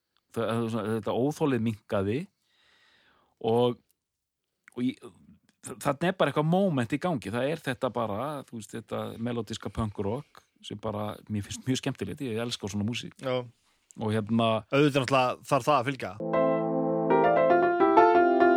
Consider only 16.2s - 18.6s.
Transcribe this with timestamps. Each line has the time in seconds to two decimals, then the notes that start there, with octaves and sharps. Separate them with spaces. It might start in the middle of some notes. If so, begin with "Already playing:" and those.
Already playing: E3 A3 C4
16.33 C5 E5
17.10 G4 A#4
17.24 D5 F5
17.36 C5 E5
17.50 F4
17.62 F4
17.80 E4 G4
17.97 F4 A4
18.15 C4 E4 F4 G4
18.40 F4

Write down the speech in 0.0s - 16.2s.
það, svona, þetta óþólið minkaði og, og ég, það er bara eitthvað moment í gangi, það er þetta bara þú veist, þetta melodiska punkrock sem bara, mér finnst mjög skemmtilegt ég elska svona músík. Já. Og hérna, Auðvitað náttúrulega þarf það að fylgja.